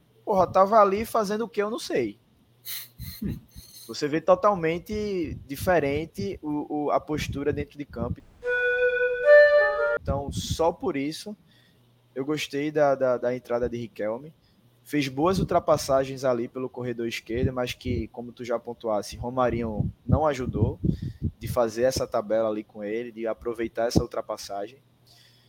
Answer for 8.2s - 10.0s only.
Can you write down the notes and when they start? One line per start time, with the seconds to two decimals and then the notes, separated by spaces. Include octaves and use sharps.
8.43 B4
9.23 D5
9.59 G#4
9.76 A#4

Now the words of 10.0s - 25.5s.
Então, só por isso, eu gostei da, da, da entrada de Riquelme. Fez boas ultrapassagens ali pelo corredor esquerdo, mas que, como tu já pontuasse, Romarinho não ajudou de fazer essa tabela ali com ele, de aproveitar essa ultrapassagem.